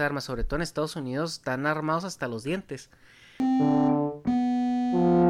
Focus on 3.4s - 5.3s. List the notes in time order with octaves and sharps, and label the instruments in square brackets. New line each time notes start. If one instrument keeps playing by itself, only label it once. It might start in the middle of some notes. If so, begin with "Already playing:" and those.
Already playing: [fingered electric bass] C4
[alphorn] D3
[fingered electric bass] B3
[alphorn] F3